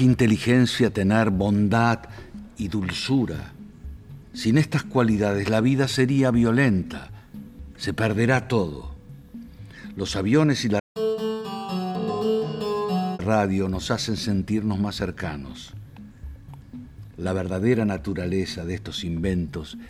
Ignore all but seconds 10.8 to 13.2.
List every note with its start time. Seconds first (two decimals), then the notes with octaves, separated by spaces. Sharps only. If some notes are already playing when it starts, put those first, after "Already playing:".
10.96 A3
11.18 A3
11.45 G3
11.69 F#3
11.95 A1
12.08 G#2
12.21 A3
12.42 D#2
12.61 G#3
12.89 F#3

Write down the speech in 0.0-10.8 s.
inteligencia tener bondad y dulzura. Sin estas cualidades la vida sería violenta, se perderá todo. Los aviones y la